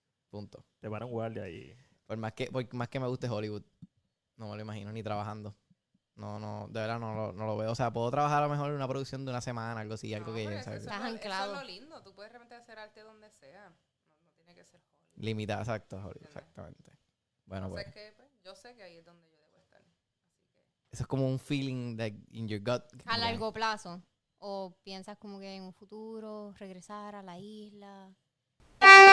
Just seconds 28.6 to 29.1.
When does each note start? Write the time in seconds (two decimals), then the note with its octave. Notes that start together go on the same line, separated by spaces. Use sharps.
28.83 G4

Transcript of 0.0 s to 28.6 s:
Punto. Te van a un guardia ahí. Por más que, por más que me guste Hollywood, no me lo imagino ni trabajando. No, no, de verdad no, lo- no lo veo. O sea, puedo trabajar a lo mejor en una producción de una semana, algo así, algo No, que... eso, ¿sabes? eso Estás anclado. Eso es lo lindo. Tú puedes realmente hacer arte donde sea. No, no tiene que ser Hollywood. Limitado, exacto, Hollywood, exactamente. Bueno, pues, es que, pues, yo sé que ahí es donde yo debo estar. Así que. eso es como un feeling like, in your gut. A largo plazo. O piensas como que en un futuro regresar a la isla.